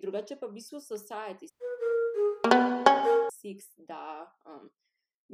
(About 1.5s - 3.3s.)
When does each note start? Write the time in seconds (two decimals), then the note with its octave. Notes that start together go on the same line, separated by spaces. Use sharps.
1.62 B4
1.79 A#4
2.15 G#4
2.44 A#3
2.51 B3
2.86 C#4
3.05 A#4